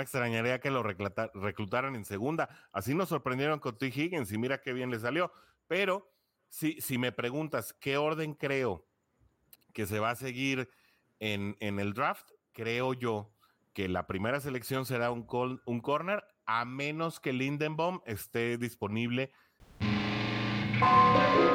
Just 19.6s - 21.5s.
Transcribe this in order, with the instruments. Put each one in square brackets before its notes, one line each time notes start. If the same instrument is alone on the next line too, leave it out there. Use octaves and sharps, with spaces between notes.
[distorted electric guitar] A#2 G#3
[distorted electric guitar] A2 F#3 [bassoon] B3 [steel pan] A5 [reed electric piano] C6
[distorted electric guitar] C#4 D#4 [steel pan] B4 C5 D5
[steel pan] F4 G#4